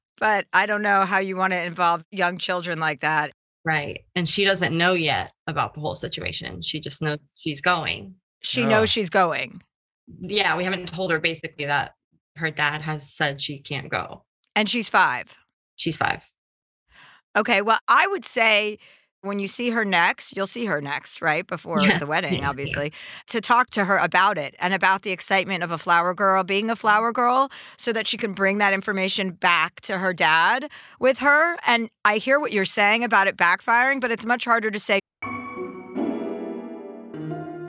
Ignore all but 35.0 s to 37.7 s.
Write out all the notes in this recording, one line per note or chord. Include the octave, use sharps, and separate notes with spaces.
B3 C#6 C#7
F#3
G3 A#3 B3 D4 E4 G#4
D#3
F4